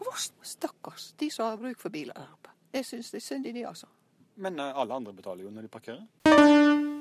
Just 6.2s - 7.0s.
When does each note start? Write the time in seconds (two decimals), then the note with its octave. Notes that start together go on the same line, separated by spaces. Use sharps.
6.26 D#4
6.32 D5
6.38 D4